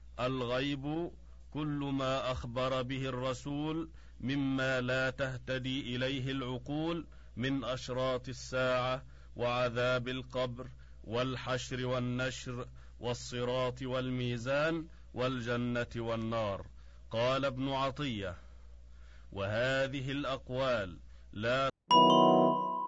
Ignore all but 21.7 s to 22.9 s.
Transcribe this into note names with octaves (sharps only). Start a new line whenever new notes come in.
D#3 F#3 B3 E4 B5
C6